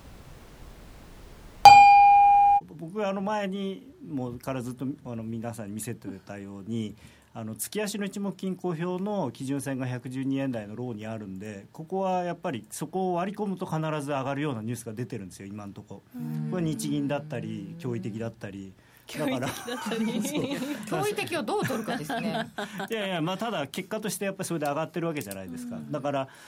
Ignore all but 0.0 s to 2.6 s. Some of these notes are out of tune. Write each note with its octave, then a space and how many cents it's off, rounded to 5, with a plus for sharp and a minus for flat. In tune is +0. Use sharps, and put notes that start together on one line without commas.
G#5 -45